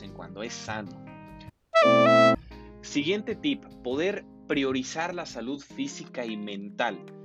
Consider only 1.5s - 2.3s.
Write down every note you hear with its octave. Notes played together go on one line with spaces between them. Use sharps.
E5
B2 A3 C4 E4 D5
E5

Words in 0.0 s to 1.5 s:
en cuando. Es sano.